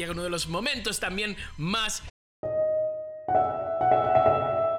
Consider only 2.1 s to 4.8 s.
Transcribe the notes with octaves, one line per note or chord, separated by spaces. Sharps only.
D#5
F#5
E5
F#5
E5
F#5
E5
E5